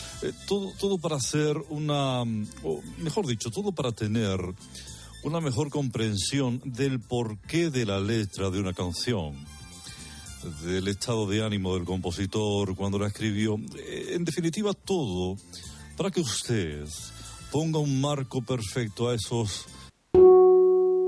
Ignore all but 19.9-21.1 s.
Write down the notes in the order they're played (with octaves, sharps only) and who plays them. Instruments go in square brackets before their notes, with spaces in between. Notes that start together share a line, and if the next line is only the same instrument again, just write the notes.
[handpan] F#4